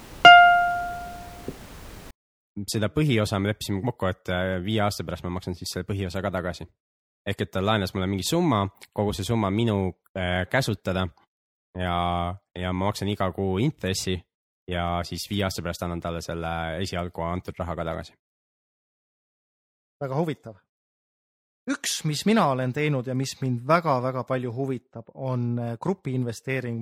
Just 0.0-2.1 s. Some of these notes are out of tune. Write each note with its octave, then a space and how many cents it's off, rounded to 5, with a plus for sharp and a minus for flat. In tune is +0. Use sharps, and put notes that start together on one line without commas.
F5 +10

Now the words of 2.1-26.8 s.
seda põhiosa me leppisime kokku, et äh, viie aasta pärast ma maksan siis selle põhiosa ka tagasi. ehk et ta laenas mulle mingi summa, kogu see summa minu äh, käsutada ja, ja ma maksan iga kuu intressi ja siis viie aasta pärast annan talle selle esialgu antud raha ka tagasi. väga huvitav. Üks, mis mina olen teinud ja mis mind väga-väga palju huvitab, on äh, grupi investeering,